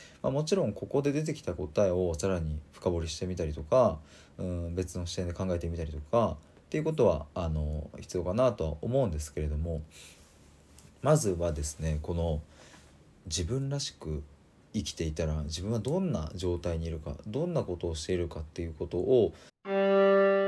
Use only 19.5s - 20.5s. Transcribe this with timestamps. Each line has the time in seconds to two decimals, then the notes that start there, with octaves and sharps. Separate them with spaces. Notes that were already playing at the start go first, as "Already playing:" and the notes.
19.66 G3